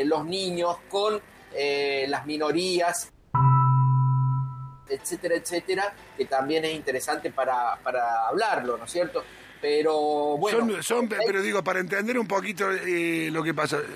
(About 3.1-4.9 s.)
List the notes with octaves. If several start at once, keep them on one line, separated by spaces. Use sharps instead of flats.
C3 B5 E6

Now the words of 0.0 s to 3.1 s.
los niños, con eh, las minorías,